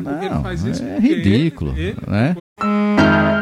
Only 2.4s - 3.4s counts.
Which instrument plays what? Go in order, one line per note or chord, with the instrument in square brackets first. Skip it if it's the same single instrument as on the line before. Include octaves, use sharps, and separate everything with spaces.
[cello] G#3 [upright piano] E6
[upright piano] F2 D#3 [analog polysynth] E5 F6 G6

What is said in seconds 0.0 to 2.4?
Porque não, ele faz isso é ridículo, ele, ele né?